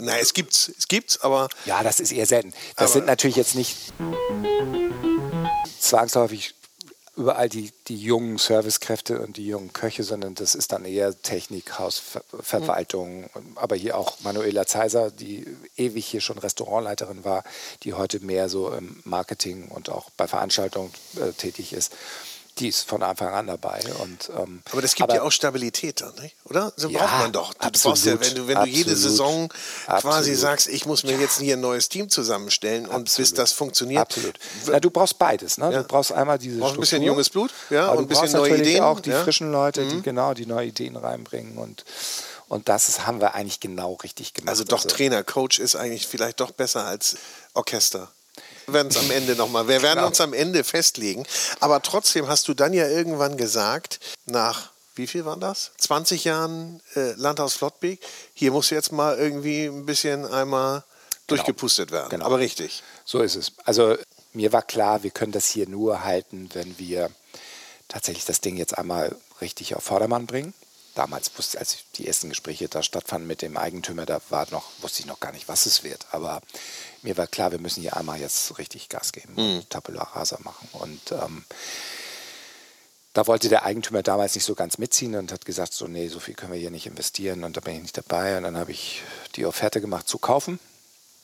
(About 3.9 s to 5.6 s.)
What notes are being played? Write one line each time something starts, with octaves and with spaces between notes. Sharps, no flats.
E2
B4
G#2
G#4
C3
F4
B2
E4
C#3
E3
G#5